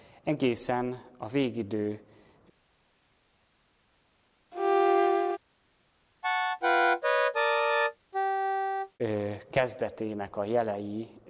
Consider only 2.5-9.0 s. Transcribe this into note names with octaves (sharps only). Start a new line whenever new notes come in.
F4 G4
F#5 A5 C#6
F4 B4 F#5 G5
B4 C#5 D#5
A#4 D5 A5 D#6
G4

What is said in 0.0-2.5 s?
egészen a végidő